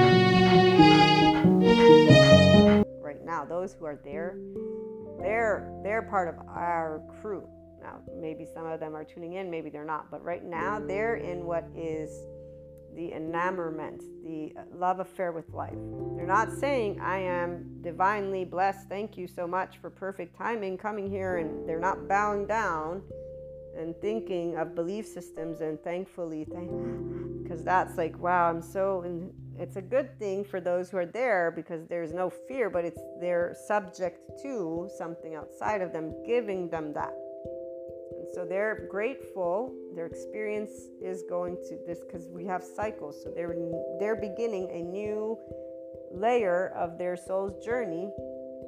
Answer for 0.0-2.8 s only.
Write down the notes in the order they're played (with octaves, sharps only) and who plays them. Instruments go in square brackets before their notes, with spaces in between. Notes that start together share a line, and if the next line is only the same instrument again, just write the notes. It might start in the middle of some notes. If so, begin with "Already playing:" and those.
Already playing: [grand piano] A#2 C#3 [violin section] F#4
[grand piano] F#3
F#3
F#3
[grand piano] D#3 [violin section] G#4
[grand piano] D#4
D#4
F#3
[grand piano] A#3 [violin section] A#4
[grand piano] D#3
[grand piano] C#3 [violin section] D#5
[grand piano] F#2
G#3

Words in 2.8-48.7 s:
right now, those who are there, they're they're part of our crew. Now, maybe some of them are tuning in, maybe they're not, but right now they're in what is the enamorment, the love affair with life. They're not saying, I am divinely blessed. Thank you so much for perfect timing coming here. And they're not bowing down and thinking of belief systems and thankfully thank because that's like wow i'm so and it's a good thing for those who are there because there's no fear but it's they're subject to something outside of them giving them that so they're grateful their experience is going to this because we have cycles so they're they're beginning a new layer of their soul's journey